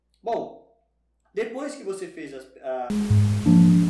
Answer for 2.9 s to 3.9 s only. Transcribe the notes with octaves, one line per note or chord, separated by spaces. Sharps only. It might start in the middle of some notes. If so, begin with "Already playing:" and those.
Already playing: G#3
G#2
F3 A#3 D4